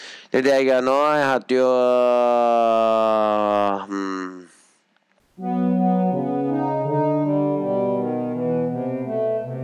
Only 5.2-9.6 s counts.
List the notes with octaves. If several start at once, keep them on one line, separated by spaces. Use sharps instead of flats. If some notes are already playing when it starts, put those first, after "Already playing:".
F#3 B3
B3
C#3 B3
D#4
D3 D#4
G3
B2 G3
D#3
E3
C3
A3
C3